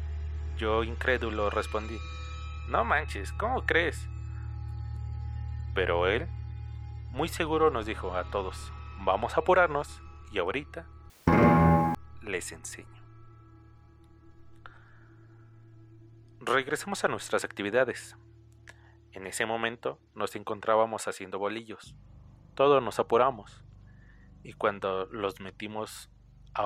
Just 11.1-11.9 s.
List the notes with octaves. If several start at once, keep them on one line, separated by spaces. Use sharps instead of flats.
E2
G#2
A#2
E2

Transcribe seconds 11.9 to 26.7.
les enseño. Regresemos a nuestras actividades. En ese momento nos encontrábamos haciendo bolillos. Todos nos apuramos. Y cuando los metimos a